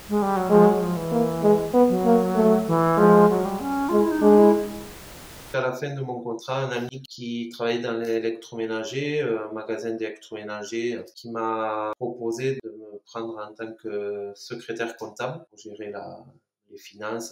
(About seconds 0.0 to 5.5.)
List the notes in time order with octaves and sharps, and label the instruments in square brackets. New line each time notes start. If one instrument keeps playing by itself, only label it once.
[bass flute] G#3
G3
F#3
[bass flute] F3 [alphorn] G#3
[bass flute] F#3
F3
E3
[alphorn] A#3
G#3
B3
[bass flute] F#3
[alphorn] A#3
A3
[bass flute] E3
[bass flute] F3 [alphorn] G#3
[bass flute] F#3
G3
C#4
[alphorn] G#3 [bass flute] F4
[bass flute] E4
D#4
[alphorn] G#3 [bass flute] D4
[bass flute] E4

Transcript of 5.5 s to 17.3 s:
à la fin de mon contrat, un ami qui travaillait dans l'électroménager, un magasin d'électroménager, qui m'a proposé de prendre en tant que secrétaire comptable pour gérer la, les finances,